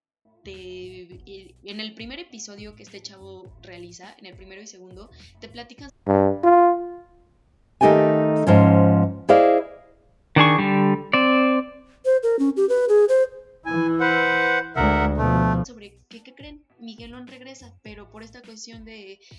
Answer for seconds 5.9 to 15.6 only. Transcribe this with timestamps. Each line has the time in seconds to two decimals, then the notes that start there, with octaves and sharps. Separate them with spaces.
6.08 G2
6.44 F4
7.81 D#3 A3 D#4 G4 A4 G#5
8.47 G#2 F3 C#4
9.29 E4 G#4 C5 D5 D#5 F5
10.36 D#3 D4 G#4 C#6
10.59 D3 G3
11.13 C4 D5
12.05 C5
12.23 A#4
12.39 C#4
12.57 G4
12.69 B4
12.89 G#4
13.09 C5
13.66 E3 E4 G#5
14.00 B4 C5 F#5
14.76 D2 G#3 A#4 E5 F#5
15.18 B2 F3 A3